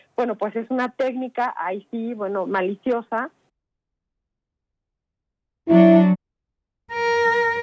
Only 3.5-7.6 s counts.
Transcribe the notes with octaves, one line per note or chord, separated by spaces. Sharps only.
F#3 D4 E4
A#4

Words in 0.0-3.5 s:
Bueno, pues es una técnica, ahí sí, bueno, maliciosa,